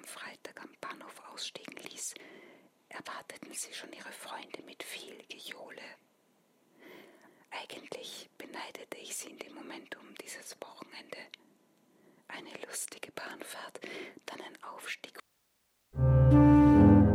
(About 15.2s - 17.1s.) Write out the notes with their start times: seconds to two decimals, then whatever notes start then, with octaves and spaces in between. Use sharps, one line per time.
15.97 D2 C3
16.31 D4
16.71 E2 G#2